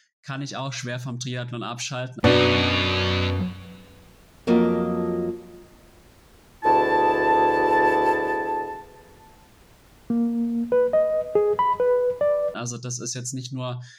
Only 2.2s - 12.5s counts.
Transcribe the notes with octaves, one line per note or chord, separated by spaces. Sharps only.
F#2 B2 B3 D4 F#4
F2 F3 F#3 A#3 D#5
D2 B2 E4 G#4 A5
A#3
B4
D#5
G#4
B5
B4
D5